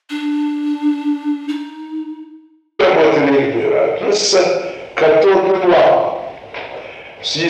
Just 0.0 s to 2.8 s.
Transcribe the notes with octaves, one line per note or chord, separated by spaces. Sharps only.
D4
D#4